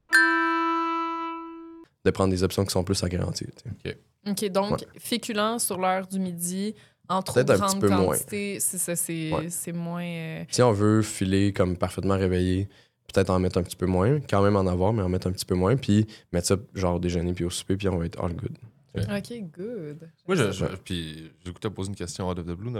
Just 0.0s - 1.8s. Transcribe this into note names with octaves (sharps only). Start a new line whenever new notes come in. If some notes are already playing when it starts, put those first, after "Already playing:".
E4 G6 A6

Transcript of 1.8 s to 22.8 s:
de prendre des options qui sont plus à grain entier. tu sais. OK, donc Ouais. féculents sur l'heure du midi, en trop Peut-être un petit peu moins. quantité, c'est ça, c'est Ouais. c'est moins... euh, Si on veut filer comme parfaitement réveillé, peut-être en mettre un petit peu moins, quand même en avoir, mais en mettre un petit peu moins, puis mettre ça genre au déjeuner puis au souper, puis on va être all good. OK, good. Moi, je, je- puis j'ai goûté à poser une question out of the blue de